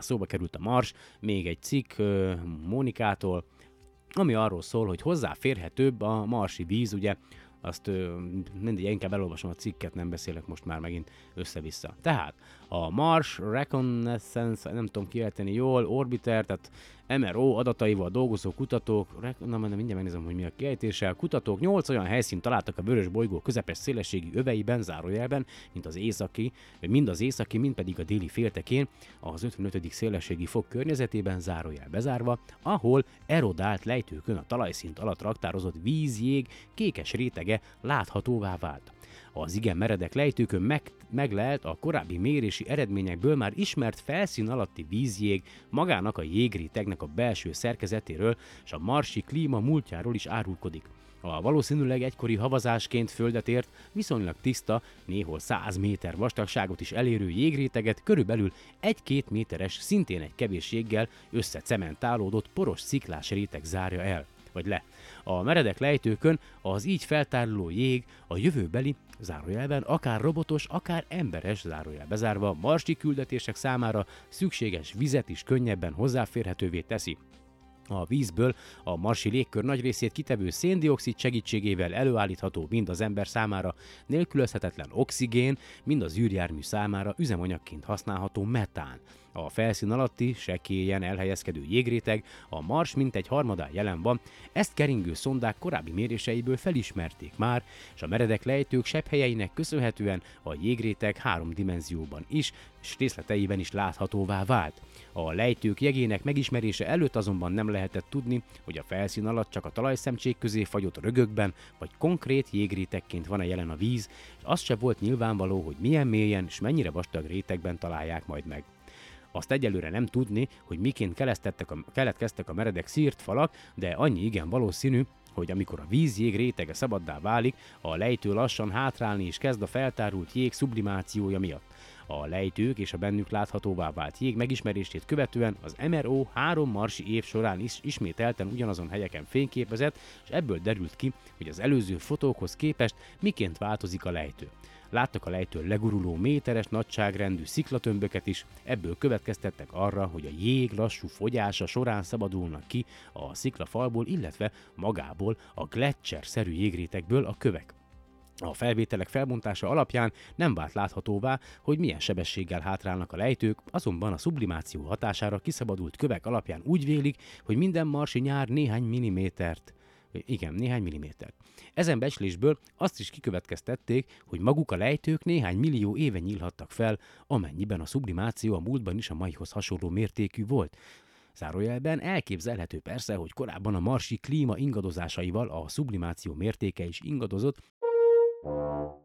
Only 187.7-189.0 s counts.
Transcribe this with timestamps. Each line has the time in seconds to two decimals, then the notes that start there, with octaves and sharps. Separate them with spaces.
187.83 A#4
188.44 D2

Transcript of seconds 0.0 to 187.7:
szóba került a Mars, még egy cikk ö, Mónikától, ami arról szól, hogy hozzáférhetőbb a marsi víz, ugye azt mindegy, inkább elolvasom a cikket, nem beszélek most már megint össze-vissza. Tehát a Mars Reconnaissance, nem tudom kiejteni jól, Orbiter, tehát MRO adataival dolgozó kutatók, na mindjárt megnézem, hogy mi a kiejtése, kutatók 8 olyan helyszínt találtak a vörös bolygó közepes szélességi öveiben, zárójelben, mint az északi, vagy mind az északi, mind pedig a déli féltekén, az 55. szélességi fok környezetében, zárójel bezárva, ahol erodált lejtőkön a talajszint alatt raktározott vízjég kékes rétege láthatóvá vált. Az igen meredek lejtőkön meg, meglelt a korábbi mérési eredményekből már ismert felszín alatti vízjég magának a jégrétegnek a belső szerkezetéről és a marsi klíma múltjáról is árulkodik. A valószínűleg egykori havazásként földet ért, viszonylag tiszta, néhol 100 méter vastagságot is elérő jégréteget körülbelül 1-2 méteres, szintén egy kevés jéggel összecementálódott poros sziklás réteg zárja el vagy le. A meredek lejtőkön az így feltáruló jég a jövőbeli zárójelben akár robotos, akár emberes zárójel bezárva marsi küldetések számára szükséges vizet is könnyebben hozzáférhetővé teszi. A vízből a marsi légkör nagy részét kitevő széndiokszid segítségével előállítható mind az ember számára nélkülözhetetlen oxigén, mind az űrjármű számára üzemanyagként használható metán. A felszín alatti, sekélyen elhelyezkedő jégréteg a Mars mintegy harmadán jelen van, ezt keringő szondák korábbi méréseiből felismerték már, és a meredek lejtők helyeinek köszönhetően a jégréteg három dimenzióban is, és részleteiben is láthatóvá vált. A lejtők jegének megismerése előtt azonban nem lehetett tudni, hogy a felszín alatt csak a talajszemcsék közé fagyott rögökben, vagy konkrét jégrétegként van-e jelen a víz, és az se volt nyilvánvaló, hogy milyen mélyen és mennyire vastag rétegben találják majd meg. Azt egyelőre nem tudni, hogy miként a, keletkeztek a meredek szírt falak, de annyi igen valószínű, hogy amikor a vízjég rétege szabaddá válik, a lejtő lassan hátrálni is kezd a feltárult jég sublimációja miatt. A lejtők és a bennük láthatóvá vált jég megismerését követően az MRO három marsi év során is ismételten ugyanazon helyeken fényképezett, és ebből derült ki, hogy az előző fotókhoz képest miként változik a lejtő. Láttak a lejtő leguruló méteres nagyságrendű sziklatömböket is, ebből következtettek arra, hogy a jég lassú fogyása során szabadulnak ki a sziklafalból, illetve magából a gletszer-szerű jégrétekből a kövek. A felvételek felbontása alapján nem vált láthatóvá, hogy milyen sebességgel hátrálnak a lejtők, azonban a sublimáció hatására kiszabadult kövek alapján úgy vélik, hogy minden marsi nyár néhány millimétert igen, néhány millimétert. Ezen becslésből azt is kikövetkeztették, hogy maguk a lejtők néhány millió éve nyílhattak fel, amennyiben a sublimáció a múltban is a maihoz hasonló mértékű volt. Zárójelben elképzelhető persze, hogy korábban a marsi klíma ingadozásaival a sublimáció mértéke is ingadozott,